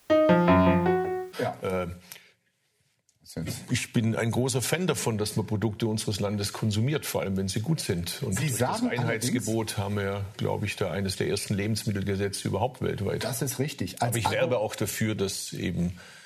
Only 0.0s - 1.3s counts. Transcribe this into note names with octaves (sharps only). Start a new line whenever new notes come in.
D#4
F3
F#2
F3
F#4
F#4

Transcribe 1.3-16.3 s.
Ja. Äh, ich bin ein großer Fan davon, dass man Produkte unseres Landes konsumiert, vor allem wenn sie gut sind. Und Sie sagen das Einheitsgebot haben wir, glaube ich, da eines der ersten Lebensmittelgesetze überhaupt weltweit. Das ist richtig. Als Aber ich werbe auch dafür, dass eben